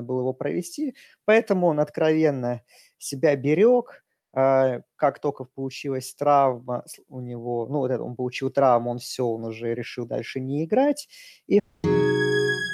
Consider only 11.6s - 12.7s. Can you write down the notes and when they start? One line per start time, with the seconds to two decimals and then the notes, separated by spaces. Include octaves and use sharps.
11.84 C3 F#3 D#4 G#4 G#6